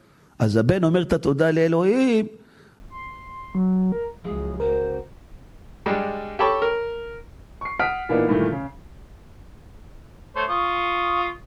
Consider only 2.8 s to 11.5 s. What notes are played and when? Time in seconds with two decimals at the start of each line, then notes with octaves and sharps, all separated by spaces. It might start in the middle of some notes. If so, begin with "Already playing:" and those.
2.90 C6
3.55 F#3
3.92 A#4
4.25 C#2 F3 F#3 G#3 E4 G#4
4.60 C#3 F#4 A#4 C5
5.86 G2 G3 G#3 D4
6.39 G4 A4 C#5 A5 B5 C#6
6.62 A#4
7.61 C#6 C7
7.79 F#5 D#6 F6 B6 D7
8.09 A#2 E3 A#3 B3 D4 D#4
8.28 G2 A#2 D#3 E3 A3
8.52 C#3
10.36 A3 C5 C#5
10.49 F4 C#6 D#6